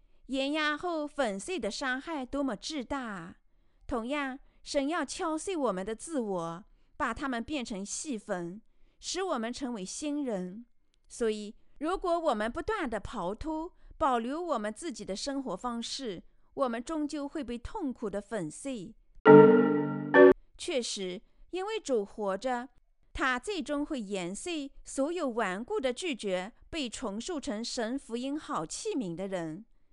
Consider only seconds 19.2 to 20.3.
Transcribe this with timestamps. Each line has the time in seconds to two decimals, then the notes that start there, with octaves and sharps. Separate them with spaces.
19.26 D3 G3 B3 D4 A4
20.14 C#4 F#4 B4 D5